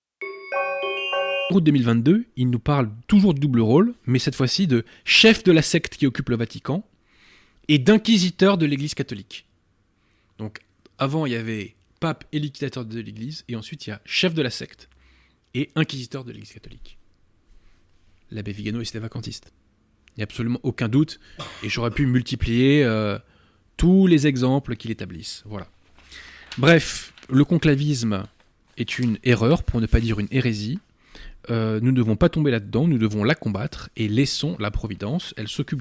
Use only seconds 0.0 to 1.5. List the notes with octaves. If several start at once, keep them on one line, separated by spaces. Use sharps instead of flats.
G4 C#7
C#5 G5 C#6 D#7
G4 G7
F7
C#5 G5 C#6 D#7
D#7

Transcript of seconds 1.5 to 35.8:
août 2022, il nous parle toujours de double rôle, mais cette fois-ci de chef de la secte qui occupe le Vatican et d'inquisiteur de l'Église catholique. Donc avant, il y avait pape et liquidateur de l'Église, et ensuite il y a chef de la secte et inquisiteur de l'Église catholique. L'abbé Vigano était vacantiste. Il n'y a absolument aucun doute, et j'aurais pu multiplier euh, tous les exemples qu'il établisse. Voilà. Bref, le conclavisme est une erreur, pour ne pas dire une hérésie. Euh, nous ne devons pas tomber là-dedans, nous devons la combattre et laissons la Providence, elle s'occupe